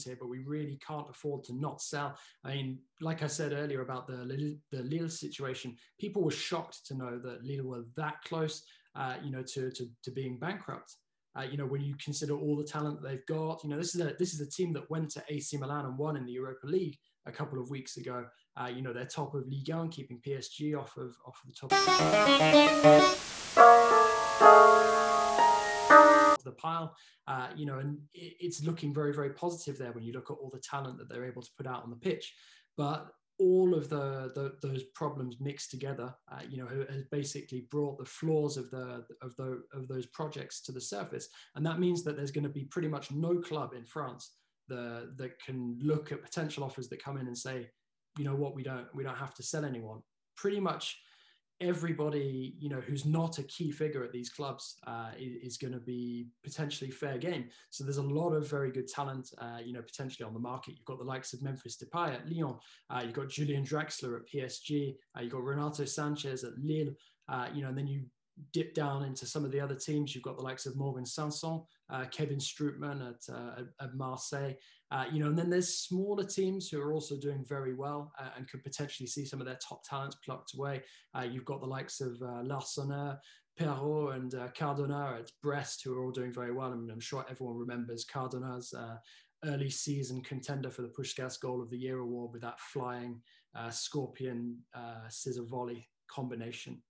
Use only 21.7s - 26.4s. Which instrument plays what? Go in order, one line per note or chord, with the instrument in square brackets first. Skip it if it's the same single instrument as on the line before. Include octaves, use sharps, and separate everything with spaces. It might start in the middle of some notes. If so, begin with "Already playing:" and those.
[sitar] G4
F#4
D#2
G#3
C#4
D#3
D4
D#5
D3
F#4
[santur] A#3 C#5 E5
A4
A3 G#4 D#5 F5
A#5
D4 D#4